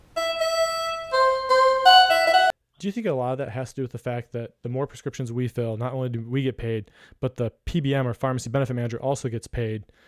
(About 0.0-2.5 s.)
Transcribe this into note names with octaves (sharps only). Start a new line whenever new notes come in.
E5
E5
C5
C5
F#5
E5
E5
F#5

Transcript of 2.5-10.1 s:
Do you think a lot of that has to do with the fact that the more prescriptions we fill, not only do we get paid, but the PBM or pharmacy benefit manager also gets paid.